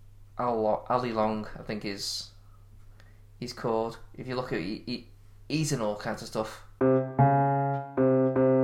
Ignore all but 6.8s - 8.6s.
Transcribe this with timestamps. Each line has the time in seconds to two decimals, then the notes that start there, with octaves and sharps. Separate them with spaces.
6.81 C3
7.19 C#3
7.97 C3
8.36 C3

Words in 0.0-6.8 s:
Al Leong, I think is he's called. If you look at he, he, he's in all kinds of stuff.